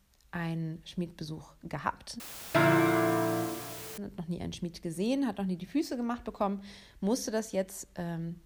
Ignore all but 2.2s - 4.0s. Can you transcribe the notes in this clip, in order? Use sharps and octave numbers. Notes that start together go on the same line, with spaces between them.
A#2 D3 F3 E4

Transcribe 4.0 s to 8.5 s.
hat noch nie einen Schmied gesehen, hat noch nie die Füße gemacht bekommen, musste das jetzt, ähm,